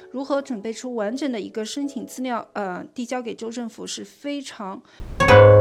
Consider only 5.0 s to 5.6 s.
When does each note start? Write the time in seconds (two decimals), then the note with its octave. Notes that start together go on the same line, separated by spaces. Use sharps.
5.20 C#5
5.28 G#2 B4